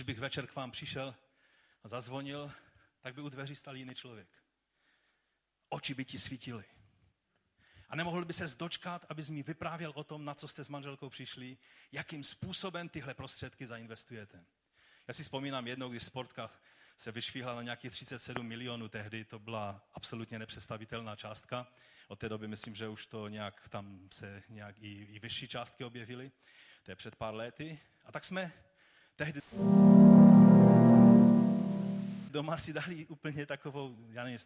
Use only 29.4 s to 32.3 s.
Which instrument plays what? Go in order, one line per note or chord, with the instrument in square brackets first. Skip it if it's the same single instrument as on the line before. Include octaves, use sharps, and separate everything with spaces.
[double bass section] B2 E3 F3 G3 A#3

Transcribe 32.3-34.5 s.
doma si dali úplně takovou, já nevím, jestli